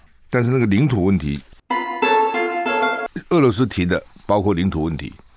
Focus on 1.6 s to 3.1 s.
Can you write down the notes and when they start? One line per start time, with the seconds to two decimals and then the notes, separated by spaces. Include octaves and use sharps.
1.70 F4 B5
2.02 A4 C#5
2.34 F4 F5
2.66 A4 C#5 F5
2.82 F5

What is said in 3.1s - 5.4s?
俄罗斯提的，包括领土问题，